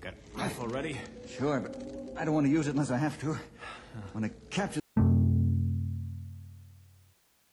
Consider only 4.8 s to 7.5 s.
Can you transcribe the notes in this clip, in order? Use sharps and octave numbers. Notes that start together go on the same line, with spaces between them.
F#2 C3 A3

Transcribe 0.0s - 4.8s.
got rifle ready? Sure, but I don't want to use it unless I have to. I want to capture